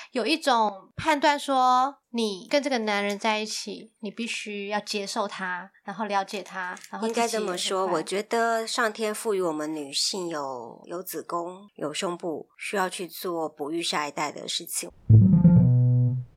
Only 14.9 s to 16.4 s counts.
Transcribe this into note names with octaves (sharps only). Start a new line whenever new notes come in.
A2
F#3
F3
F3
B2